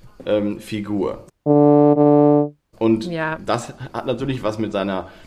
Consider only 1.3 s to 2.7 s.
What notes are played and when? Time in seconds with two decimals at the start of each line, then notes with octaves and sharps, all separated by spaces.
1.46 D3
1.96 D3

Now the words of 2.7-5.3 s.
Und ja. das hat natürlich was mit seiner,